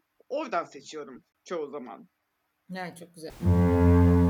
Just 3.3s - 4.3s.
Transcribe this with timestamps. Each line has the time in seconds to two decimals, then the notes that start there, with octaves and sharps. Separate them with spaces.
3.43 F2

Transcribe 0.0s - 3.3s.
oradan seçiyorum çoğu zaman. Yani çok güzel.